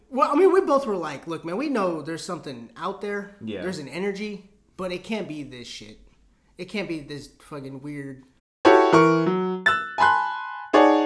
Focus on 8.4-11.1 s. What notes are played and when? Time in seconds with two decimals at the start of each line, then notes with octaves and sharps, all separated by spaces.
8.65 E4 F#4 G4 A4 C#5
8.93 E3 A#4 C#6
9.26 F#3
9.66 E6 F#6 A6
9.98 G#5 A5 B5 C6 F#6
10.73 D#4 G#4 C#5 D5 F#5 A5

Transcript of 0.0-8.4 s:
Well, I mean, we both were like, look, man, we know there's something out there. Yeah. There's an energy, but it can't be this shit. It can't be this fucking weird,